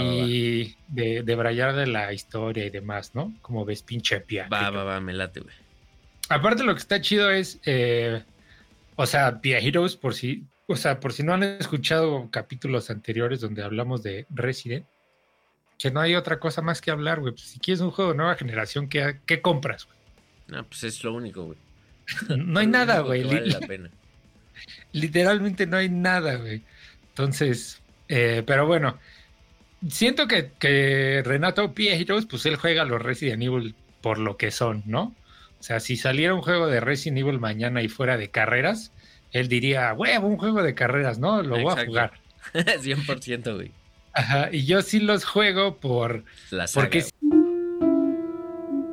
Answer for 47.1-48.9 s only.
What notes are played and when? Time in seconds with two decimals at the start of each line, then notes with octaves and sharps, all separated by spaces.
47.22 D4
47.31 D#4 F4
47.80 C#4 E4
48.69 C#4